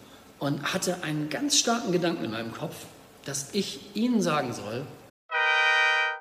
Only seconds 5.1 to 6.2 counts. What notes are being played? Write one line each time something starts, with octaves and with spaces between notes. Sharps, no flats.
A#4 B4 D#5 G5